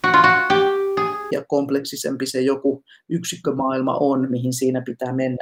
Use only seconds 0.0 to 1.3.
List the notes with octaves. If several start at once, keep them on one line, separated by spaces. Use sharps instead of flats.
F#4
F4
F#4
G4
G#4